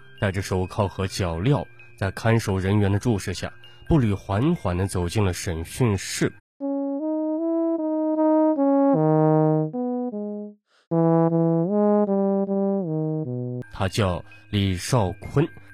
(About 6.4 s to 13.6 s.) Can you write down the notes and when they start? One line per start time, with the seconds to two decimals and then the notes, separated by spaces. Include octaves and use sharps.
6.62 C#4
7.00 D#4
7.39 E4
7.79 D#4
8.17 D#4
8.57 C#4
8.95 D#3
9.74 B3
10.13 G#3
10.92 E3
11.31 E3
11.70 G#3
12.08 G3
12.48 G3
12.87 D#3
13.26 B2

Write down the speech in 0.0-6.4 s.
戴着手铐和脚镣，在看守人员的注视下，步履缓缓地走进了审讯室。